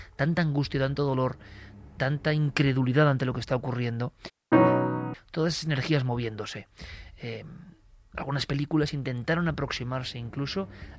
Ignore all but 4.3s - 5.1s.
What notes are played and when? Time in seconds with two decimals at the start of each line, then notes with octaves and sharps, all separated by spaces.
4.52 B2 F#3 C#4 D#4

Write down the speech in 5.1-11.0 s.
todas esas energías moviéndose. Eh, algunas películas intentaron aproximarse incluso